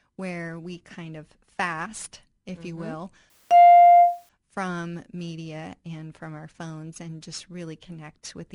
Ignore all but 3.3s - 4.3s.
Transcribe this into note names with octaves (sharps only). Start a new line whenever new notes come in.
F5